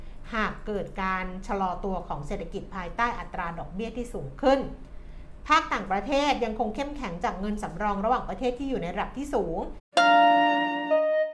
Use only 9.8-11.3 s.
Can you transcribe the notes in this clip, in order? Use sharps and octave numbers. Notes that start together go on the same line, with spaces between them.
D4 F5 A#5
D#5